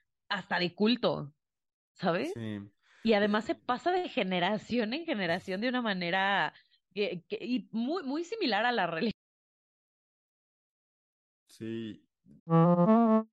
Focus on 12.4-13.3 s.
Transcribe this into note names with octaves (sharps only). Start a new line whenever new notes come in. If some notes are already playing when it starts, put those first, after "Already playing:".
E3
F3
F3
A3
A#3
A3